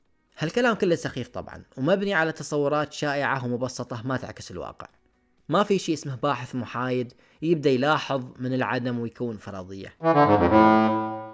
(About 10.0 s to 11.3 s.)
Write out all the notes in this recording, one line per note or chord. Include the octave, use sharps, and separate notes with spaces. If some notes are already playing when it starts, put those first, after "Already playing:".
E3
D3
G#2
F2
A2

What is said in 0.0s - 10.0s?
هالكلام كله سخيف طبعا ومبني على تصورات شائعة ومبسطة ما تعكس الواقع. ما في شيء اسمه باحث محايد يبدأ يلاحظ من العدم ويكون فرضية.